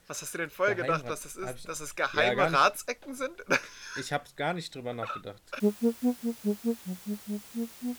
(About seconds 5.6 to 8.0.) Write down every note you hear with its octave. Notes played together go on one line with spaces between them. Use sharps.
G#3
A#3
B3
A#3
G#3
A#3
F#3
G#3
G#3
A#3
B3